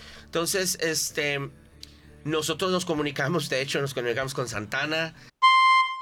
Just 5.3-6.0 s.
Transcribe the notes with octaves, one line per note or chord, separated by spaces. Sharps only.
C6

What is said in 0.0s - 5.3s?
Entonces, este, nosotros nos comunicamos, de hecho, nos comunicamos con Santana,